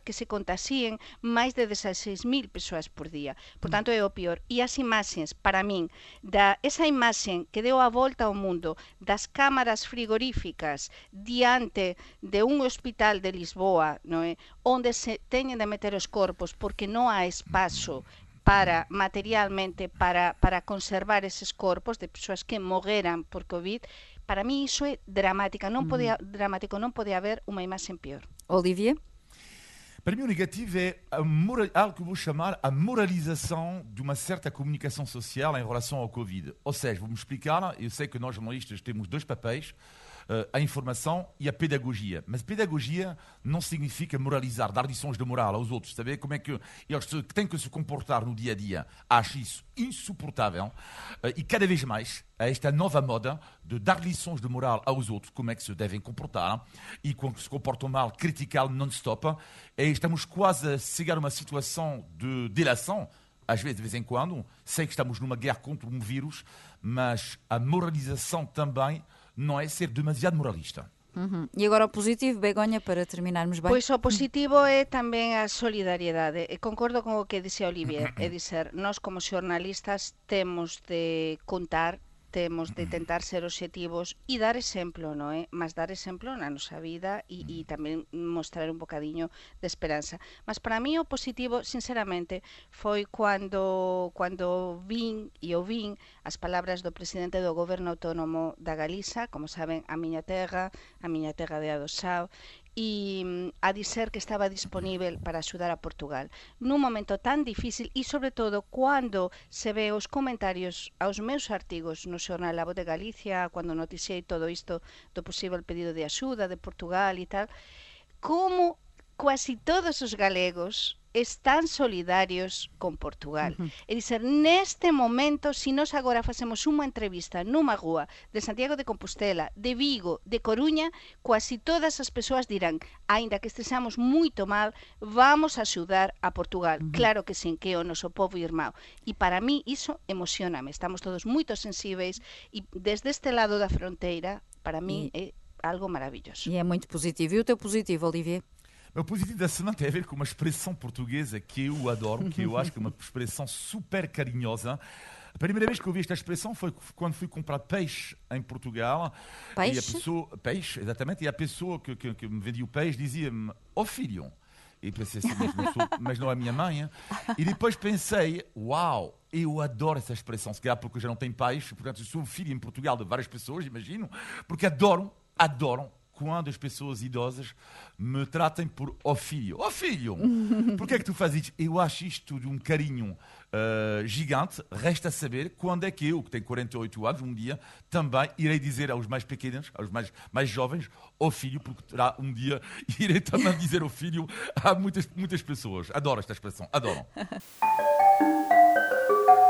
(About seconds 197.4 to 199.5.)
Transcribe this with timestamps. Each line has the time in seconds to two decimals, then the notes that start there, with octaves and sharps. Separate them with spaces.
197.62 A5
197.79 D5
197.99 G5
198.20 D#4
198.51 F5
198.76 C#5
198.91 C5
199.09 G#4
199.28 F#5